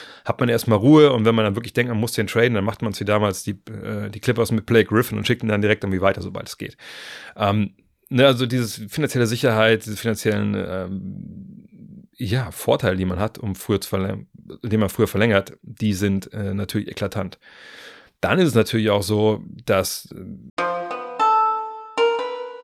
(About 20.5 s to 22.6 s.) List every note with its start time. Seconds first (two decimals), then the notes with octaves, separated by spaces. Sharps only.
20.58 F3
20.91 B3
21.19 A4
21.98 A#4
22.19 B4